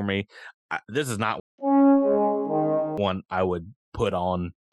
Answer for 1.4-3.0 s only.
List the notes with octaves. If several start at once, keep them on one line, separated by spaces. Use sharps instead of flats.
C#4
G#3
D#3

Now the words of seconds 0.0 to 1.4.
me. I, this is not